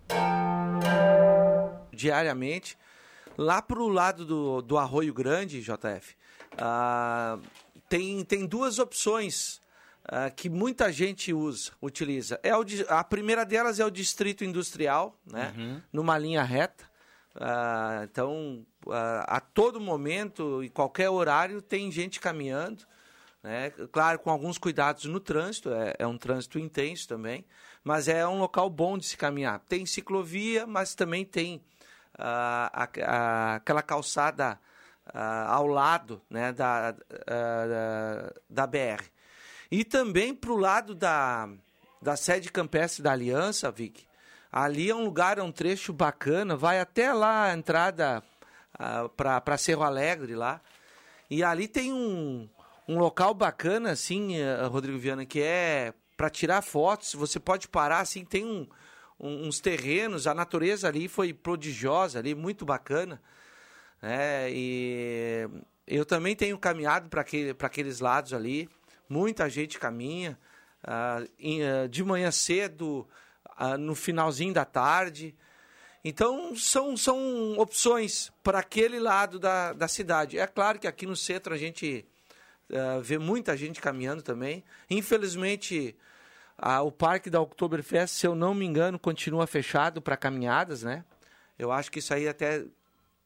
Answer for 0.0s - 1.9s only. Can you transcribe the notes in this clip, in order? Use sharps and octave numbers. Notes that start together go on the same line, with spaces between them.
F3 A#3 A4 G5
G3 G4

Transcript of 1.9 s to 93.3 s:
diariamente. Lá para o lado do, do Arroio Grande, JF, uh, ah, tem, tem duas opções uh, que muita gente usa, utiliza. É o, a primeira delas é o distrito industrial, né? Uhum. numa linha reta. Uh, então, a todo momento, em qualquer horário, tem gente caminhando. Né? Claro, com alguns cuidados no trânsito, é, é, um trânsito intenso também, mas é um local bom de se caminhar. Tem ciclovia, mas também tem a, a, aquela calçada uh, ao lado né, da, uh, da BR. E também para o lado da, da sede campestre da Aliança, Vic, ali é um lugar, é um trecho bacana, vai até lá a entrada uh, para Cerro Alegre lá. E ali tem um, um local bacana, assim, eh, Rodrigo Viana, que é para tirar fotos. Você pode parar, assim, tem um, um, uns terrenos, a natureza ali foi prodigiosa, ali, muito bacana. Né? E eu também tenho caminhado para aquele, aqueles lados ali. Muita gente caminha. Uh, em, uh, de manhã cedo, uh, no finalzinho da tarde. Então, são, são opções para aquele lado da, da cidade. É claro que aqui no centro a gente uh, vê muita gente caminhando também. Infelizmente, uh, o parque da Oktoberfest, se eu não me engano, continua fechado para caminhadas, né? Eu acho que isso aí até